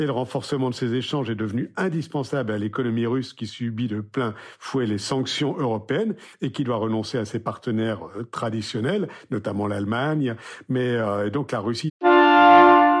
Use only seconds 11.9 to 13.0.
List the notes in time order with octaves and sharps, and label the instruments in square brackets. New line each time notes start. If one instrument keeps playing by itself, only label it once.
[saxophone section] D4 F4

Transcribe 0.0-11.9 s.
le renforcement de ces échanges est devenu indispensable à l'économie russe qui subit de plein fouet les sanctions européennes et qui doit renoncer à ses partenaires euh, traditionnels, notamment l'Allemagne. Mais euh, donc la Russie